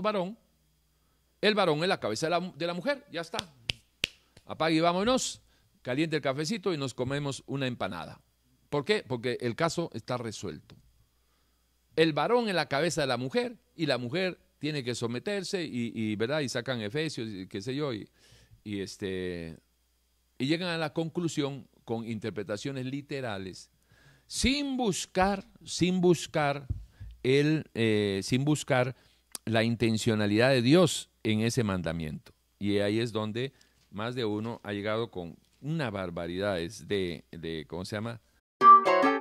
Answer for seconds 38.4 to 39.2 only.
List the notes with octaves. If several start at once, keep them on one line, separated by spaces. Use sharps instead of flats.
A#3 G4
F#3 E4 F#4 C5 C#5 A#5
C#4 G4 A4 G5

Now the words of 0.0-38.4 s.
varón, el varón es la cabeza de la, mujer, ya está. Apague y vámonos, caliente el cafecito y nos comemos una empanada. ¿Por qué? Porque el caso está resuelto. El varón es la cabeza de la mujer y la mujer tiene que someterse y, ¿verdad? y sacan Efesios, y qué sé yo, y, este, y llegan a la conclusión con interpretaciones literales, sin buscar, sin buscar, el, eh, sin buscar la intencionalidad de Dios en ese mandamiento. Y ahí es donde más de uno ha llegado con una barbaridad de, de ¿cómo se llama?,